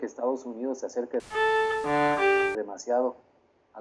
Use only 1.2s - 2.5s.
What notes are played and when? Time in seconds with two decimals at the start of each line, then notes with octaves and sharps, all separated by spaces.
1.33 A4
1.85 D3
2.18 G4